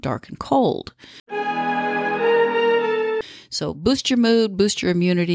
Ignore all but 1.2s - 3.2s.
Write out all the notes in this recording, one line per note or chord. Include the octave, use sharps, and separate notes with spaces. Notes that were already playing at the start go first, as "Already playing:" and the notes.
E3 G#3 B3 D4 G#4 G#5
A#4 A#5
A#4 A#5
A4 A5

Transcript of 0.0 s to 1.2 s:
dark, and cold.